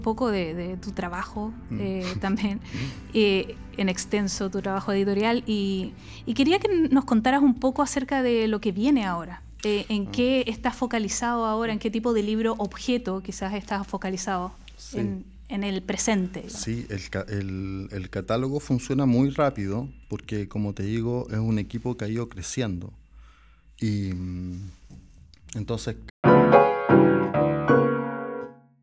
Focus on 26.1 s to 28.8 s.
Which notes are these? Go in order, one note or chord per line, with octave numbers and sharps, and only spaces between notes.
D2 C#3 F3 A3 B3 B5
G#4 B4 C#5 F5 G5
G2 C#3 E3 F#3 G3
D2 E3
C#3 A#3 B3 C#6 F#6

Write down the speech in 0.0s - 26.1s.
poco de, tu trabajo mm. eh, también, eh, en extenso tu trabajo editorial, y, quería que nos contaras un poco acerca de lo que viene ahora. ¿En ah. qué estás focalizado ahora? ¿En qué tipo de libro objeto quizás estás focalizado en, el presente? Sí, el, el, catálogo funciona muy rápido porque, como te digo, es un equipo que ha ido creciendo. Y mm, entonces,